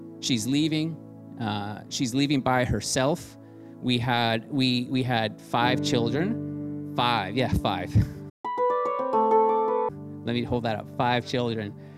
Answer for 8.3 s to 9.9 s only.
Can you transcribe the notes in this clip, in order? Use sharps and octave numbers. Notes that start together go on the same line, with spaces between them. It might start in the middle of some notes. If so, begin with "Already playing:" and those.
B5
B4
D5
C#5
C4
A3
A4
D6
B4